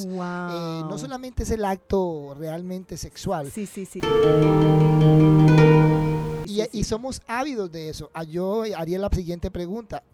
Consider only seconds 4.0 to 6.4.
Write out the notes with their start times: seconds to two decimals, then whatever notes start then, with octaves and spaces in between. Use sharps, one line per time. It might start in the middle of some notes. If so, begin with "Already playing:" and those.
4.03 A#3 A4
4.23 D#3
4.42 G3
4.61 D#3
4.80 A#3
5.01 D#3
5.20 G3
5.39 D#3
5.48 B4
5.58 A#3 A#4